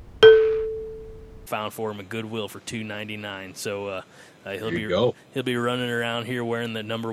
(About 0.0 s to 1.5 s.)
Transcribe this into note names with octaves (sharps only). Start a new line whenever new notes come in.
A4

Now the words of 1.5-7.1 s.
found for him at Goodwill for two ninety nine. So uh, uh, he'll be go. he'll be running around here wearing the number